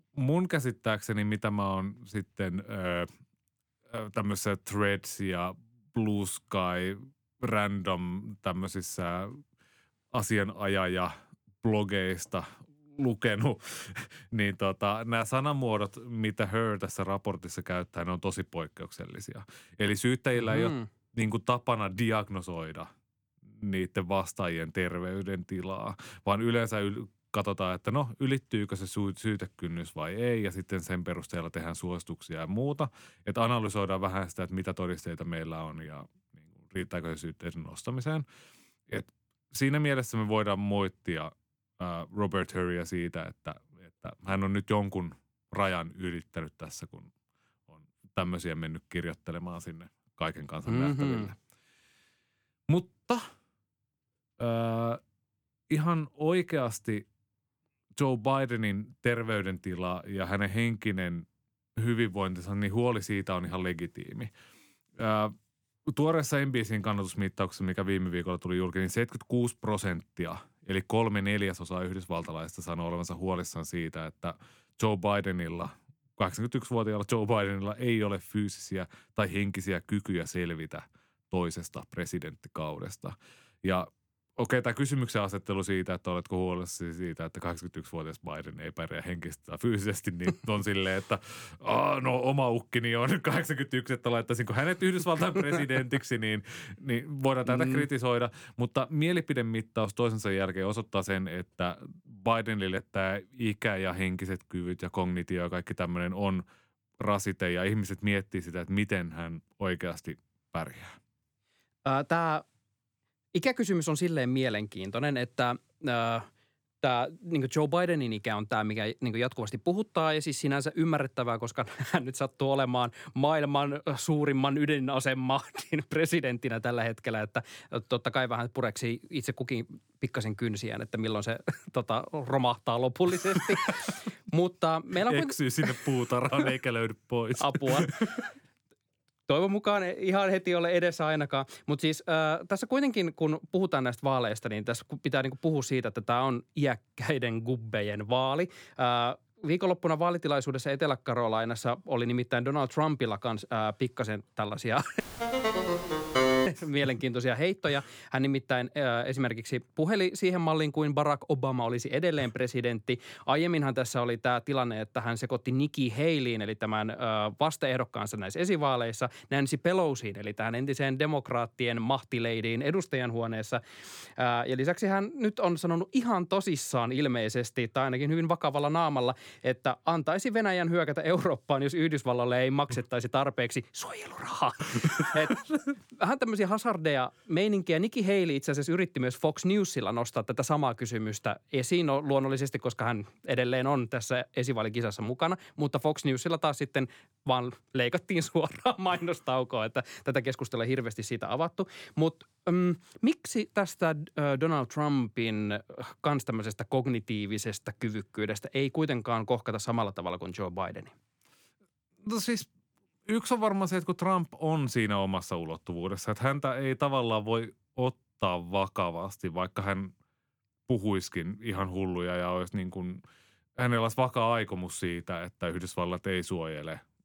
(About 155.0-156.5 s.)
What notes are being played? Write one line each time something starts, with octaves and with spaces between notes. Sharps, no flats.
A#3
C4
A3
F#3
F3
D#3
C3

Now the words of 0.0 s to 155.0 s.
mun käsittääkseni, mitä mä oon sitten öö, tämmöisissä Threads ja Blue Sky random tämmöisissä asianajaja blogeista lukenut, niin tota, nämä sanamuodot, mitä Her tässä raportissa käyttää, ne on tosi poikkeuksellisia. Eli syyttäjillä mm. ei ole niin kuin tapana diagnosoida– niiden vastaajien terveydentilaa, vaan yleensä yl- katsotaan, että no ylittyykö se syytekynnys vai ei ja sitten sen perusteella tehdään suosituksia ja muuta. Että analysoidaan vähän sitä, että mitä todisteita meillä on ja niin kuin, riittääkö se syytteiden nostamiseen. Et siinä mielessä me voidaan moittia Robert Hurrya siitä, että, että hän on nyt jonkun rajan ylittänyt tässä, kun on tämmöisiä mennyt kirjoittelemaan sinne kaiken kansan mm-hmm. nähtäville. Mutta– öö, ihan oikeasti Joe Bidenin terveydentila ja hänen henkinen hyvinvointinsa, niin huoli siitä on ihan legitiimi. Ää, tuoreessa NBCin kannatusmittauksessa, mikä viime viikolla tuli julki, niin 76 prosenttia, eli kolme neljäsosaa yhdysvaltalaisista sanoo olevansa huolissaan siitä, että Joe Bidenilla, 81-vuotiaalla Joe Bidenilla ei ole fyysisiä tai henkisiä kykyjä selvitä toisesta presidenttikaudesta. Ja Okei, tämä kysymyksen asettelu siitä, että oletko huolissasi siitä, että 81-vuotias Biden ei pärjää henkisesti tai fyysisesti, niin on silleen, että no oma ukkini on 81, että laittaisinko hänet Yhdysvaltain presidentiksi, niin, niin voidaan tätä mm. kritisoida. Mutta mielipidemittaus toisensa jälkeen osoittaa sen, että Bidenille tämä ikä ja henkiset kyvyt ja kognitio ja kaikki tämmöinen on rasite ja ihmiset miettii sitä, että miten hän oikeasti pärjää. Tämä ikäkysymys on silleen mielenkiintoinen, että äh, tämä niin Joe Bidenin ikä on tämä, mikä niin jatkuvasti puhuttaa ja siis sinänsä ymmärrettävää, koska hän nyt sattuu olemaan maailman suurimman ydinasemahdin presidenttinä tällä hetkellä, että totta kai vähän pureksi itse kukin pikkasen kynsiään, että milloin se tota, romahtaa lopullisesti. Mutta meillä on... Eksyy sinne puutarhaan eikä löydy pois. Apua. Toivon mukaan ihan heti ole edessä ainakaan. Mutta siis äh, tässä kuitenkin, kun puhutaan näistä vaaleista, niin tässä pitää niinku puhua siitä, että tämä on iäkkäiden gubbejen vaali. Äh, Viikonloppuna vaalitilaisuudessa Etelä-Karolainassa oli nimittäin Donald Trumpilla kans äh, pikkasen tällaisia